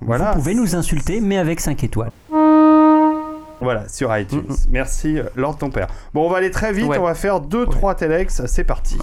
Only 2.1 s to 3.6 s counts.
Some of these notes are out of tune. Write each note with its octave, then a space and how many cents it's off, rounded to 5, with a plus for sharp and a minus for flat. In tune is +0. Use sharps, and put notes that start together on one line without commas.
D#4 -5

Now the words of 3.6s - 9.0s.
Voilà, sur iTunes. Merci, euh, Lord ton père. Bon, on va aller très vite, Ouais. on va faire 2-3 Telex, c'est parti.